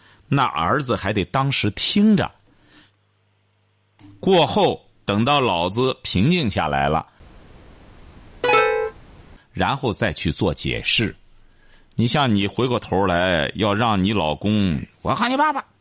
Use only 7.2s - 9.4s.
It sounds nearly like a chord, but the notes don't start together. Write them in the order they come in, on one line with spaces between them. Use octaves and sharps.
B4 G#5 A4 C5